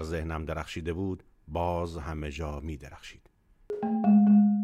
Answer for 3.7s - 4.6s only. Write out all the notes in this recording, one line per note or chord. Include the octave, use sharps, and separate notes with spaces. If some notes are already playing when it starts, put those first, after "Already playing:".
Already playing: G#4
A3
G#3
G#3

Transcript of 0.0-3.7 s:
ذهنم درخشیده بود باز همه جا می درخشید.